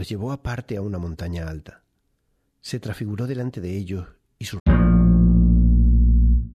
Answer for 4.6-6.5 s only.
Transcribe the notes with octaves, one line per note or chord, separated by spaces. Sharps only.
A#1 A2 F3